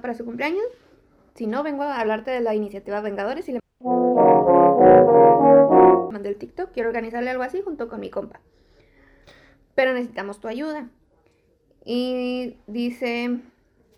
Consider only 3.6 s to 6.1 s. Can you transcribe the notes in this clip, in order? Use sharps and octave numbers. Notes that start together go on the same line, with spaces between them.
F2 F3 B3
D#2 C#3 F#3 A#3 D#4
C#2 C#3 F3
G#2 D#3 F#3 B3
D#2 C#3 F3 A#3
D#3 A#3 C#4
F#2 F3 A#3 D#4 F#4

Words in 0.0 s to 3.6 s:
para su cumpleaños? Si no, vengo a hablarte de la iniciativa Vengadores y le